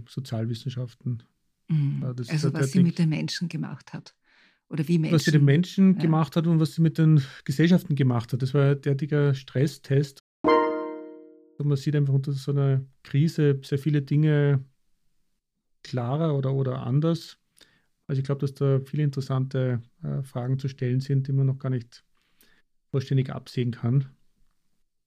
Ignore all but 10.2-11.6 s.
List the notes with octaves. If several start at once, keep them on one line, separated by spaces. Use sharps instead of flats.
D#4 F4 A#4 C6